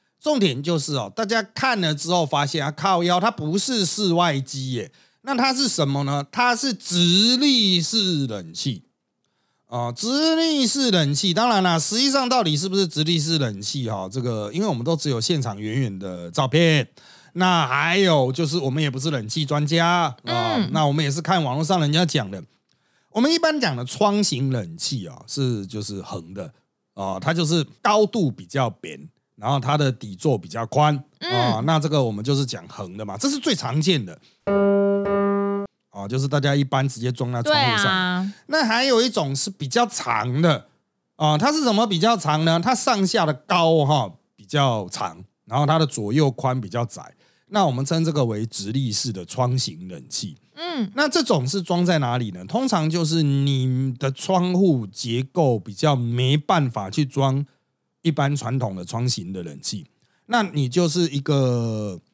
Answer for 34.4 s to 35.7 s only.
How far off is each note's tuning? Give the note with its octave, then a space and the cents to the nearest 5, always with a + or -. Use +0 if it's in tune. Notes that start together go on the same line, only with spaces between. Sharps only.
G3 +30
G3 +35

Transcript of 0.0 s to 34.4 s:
重点就是哦，大家看了之后发现啊，靠腰它不是室外机耶，那它是什么呢？它是直立式冷气。啊、直立式冷气，当然啦，实际上到底是不是直立式冷气哈、这个因为我们都只有现场远远的照片，那还有就是我们也不是冷气专家。啊、嗯。那我们也是看网络上人家讲的。我们一般讲的窗型冷气啊，是就是横的。啊、它就是高度比较扁，然后它的底座比较宽。啊、那这个我们就是讲横的嘛，这是最常见的